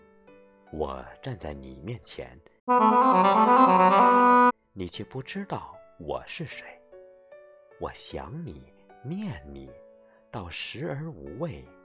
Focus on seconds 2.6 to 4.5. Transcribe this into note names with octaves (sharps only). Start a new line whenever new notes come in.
B3
A3
B3
C4
F#3
G3
A3
B3
C4
F#3
F#3
G3
B3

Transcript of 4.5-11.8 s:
你却不知道我是谁；我想你念你，到食而无味，